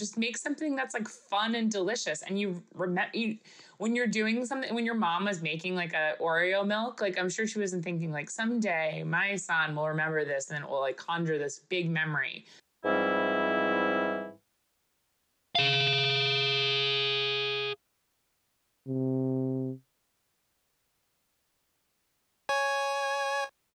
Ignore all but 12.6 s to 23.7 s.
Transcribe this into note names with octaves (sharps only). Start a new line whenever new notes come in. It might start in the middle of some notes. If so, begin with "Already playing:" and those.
G#2 E3 F3 G3 C4 E4
G#4 F5
C3
C#5 G#5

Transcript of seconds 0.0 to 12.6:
Just make something that's like fun and delicious, and you remember you when you're doing something. When your mom was making like a Oreo milk, like I'm sure she wasn't thinking like someday my son will remember this, and it will like conjure this big memory.